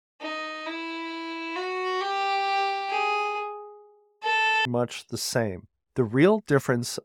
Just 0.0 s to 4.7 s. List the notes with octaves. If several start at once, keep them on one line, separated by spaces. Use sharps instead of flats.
D#4
E4
F#4
G4
G#4
A4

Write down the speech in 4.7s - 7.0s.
much the same. The real difference